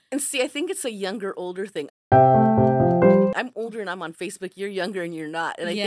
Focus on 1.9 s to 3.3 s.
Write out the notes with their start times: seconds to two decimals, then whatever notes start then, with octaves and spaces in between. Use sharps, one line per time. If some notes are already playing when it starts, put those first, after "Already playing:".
2.12 C3 E5 G5
2.34 A3
2.57 C3
2.80 F3
3.02 G3 C5